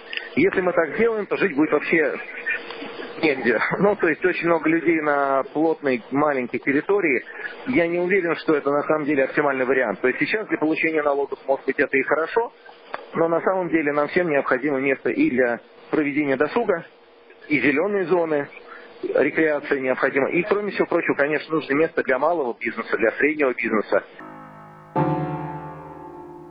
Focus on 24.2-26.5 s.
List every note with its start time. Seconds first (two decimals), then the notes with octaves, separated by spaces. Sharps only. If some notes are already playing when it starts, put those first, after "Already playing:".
Already playing: G#1
24.96 D#2 D3 F3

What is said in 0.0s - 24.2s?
Если мы так сделаем, то жить будет вообще негде. Ну, то есть очень много людей на плотной маленькой территории. Я не уверен, что это на самом деле оптимальный вариант. То есть сейчас для получения налогов, может быть, это и хорошо, но на самом деле нам всем необходимо место и для проведения досуга, и зеленые зоны, рекреация необходима. И, кроме всего прочего, конечно, нужно место для малого бизнеса, для среднего бизнеса